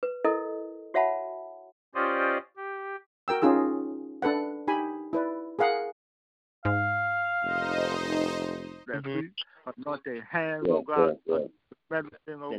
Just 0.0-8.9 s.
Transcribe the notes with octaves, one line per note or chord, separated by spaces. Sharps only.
B4
E4 A4 A#4 D#5
F#4 C#5 E5 F#5 A5 B5
C#4 F4 G4 C5 D5 D#5
G4
F#4 A#4 G5 E6
C#4 D#4 F4 G#4 E6
D4 A4 B4 F#5
D#4 G4 G#5 B5
E4 B4 D5
G#4 A#4 F5 F#5
G#2 F5
F1 D#4 C5 D#5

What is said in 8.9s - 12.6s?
their feet. Anoint their hands, oh Yes, oh God. yes, yes. Touch the medicine, oh